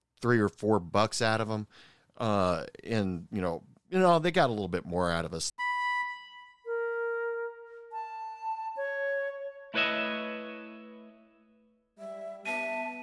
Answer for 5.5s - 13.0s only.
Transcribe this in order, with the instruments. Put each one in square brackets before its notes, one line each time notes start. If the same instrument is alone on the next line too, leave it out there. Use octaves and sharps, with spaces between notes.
[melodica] B5
[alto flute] A#4
A5
C#5
[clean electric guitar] A3 E4 B4 C#5 D#5 E5
[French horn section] G3 [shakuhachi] E5
[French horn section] B3 [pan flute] E5 [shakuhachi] A5 [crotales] D#7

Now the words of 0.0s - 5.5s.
three or four bucks out of them. Uh, and you know, you know, they got a little bit more out of us